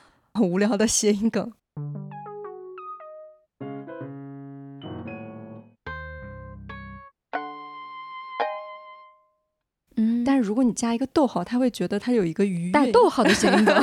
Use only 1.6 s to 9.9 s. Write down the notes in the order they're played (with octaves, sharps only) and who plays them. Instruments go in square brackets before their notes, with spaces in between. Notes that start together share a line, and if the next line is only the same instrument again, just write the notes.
[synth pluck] D3
G3
G#5
G#4
F#4
D#6
D#5
[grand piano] C#3 G#3 C#4 F5
E4 B4 C5
C#3
F#1 A#2 D#3 F#4 F#7
D#1 A2 C#5 F#5 D#7
[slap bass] D#2 [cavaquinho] C5
[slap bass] C2 G2 G3
[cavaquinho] C#5
[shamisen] D3 F#5 [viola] C6
[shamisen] D#5 G5 G#5